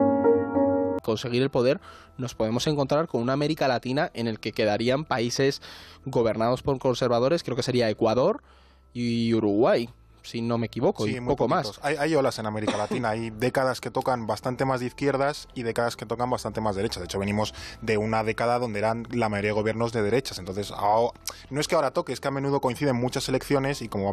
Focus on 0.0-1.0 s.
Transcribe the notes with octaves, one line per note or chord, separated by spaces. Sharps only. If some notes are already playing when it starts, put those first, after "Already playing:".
Already playing: A#3 C#4
A#4
C#4